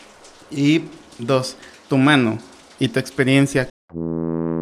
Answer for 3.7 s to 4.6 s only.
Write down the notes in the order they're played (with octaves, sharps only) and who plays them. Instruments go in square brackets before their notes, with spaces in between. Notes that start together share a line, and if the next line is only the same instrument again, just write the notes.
[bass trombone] E2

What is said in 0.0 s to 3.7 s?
Y dos, tu mano y tu experiencia,